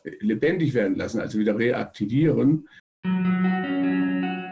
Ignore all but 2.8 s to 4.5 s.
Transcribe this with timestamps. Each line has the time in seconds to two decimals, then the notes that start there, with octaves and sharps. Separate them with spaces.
3.05 F#3
3.25 F#3
3.44 F#4
3.64 C#4
3.83 F#3
4.02 F#3
4.23 F#4